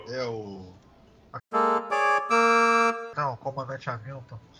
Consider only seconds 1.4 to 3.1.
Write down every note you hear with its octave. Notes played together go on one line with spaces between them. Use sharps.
G#3 A#3 A4
G#4 C#5 D5 D6
A#3 D6 E6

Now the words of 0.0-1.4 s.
É o. Ah,